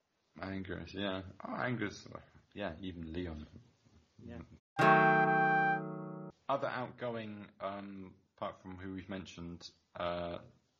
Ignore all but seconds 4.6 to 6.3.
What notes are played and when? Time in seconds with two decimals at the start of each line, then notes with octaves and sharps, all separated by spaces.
4.79 D#3 F#3 A3 G5
5.26 G5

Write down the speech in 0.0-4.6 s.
Angers, yeah. Oh, Angers, yeah, even Lyon. Yeah.